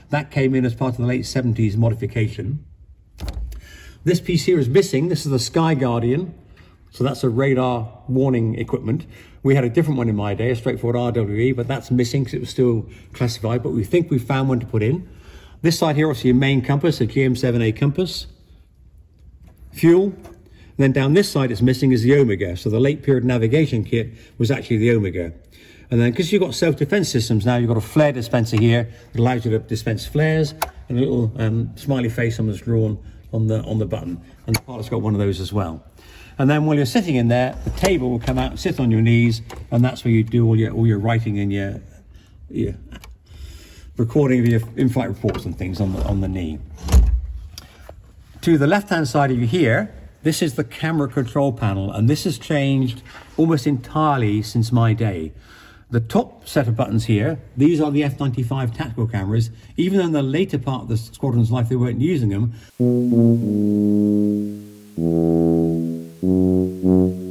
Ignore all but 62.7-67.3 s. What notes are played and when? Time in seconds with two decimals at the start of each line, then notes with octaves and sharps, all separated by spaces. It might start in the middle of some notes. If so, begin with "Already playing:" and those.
62.80 B2
63.12 A#2
63.42 G#2
64.97 E2
66.22 F#2
66.84 F#2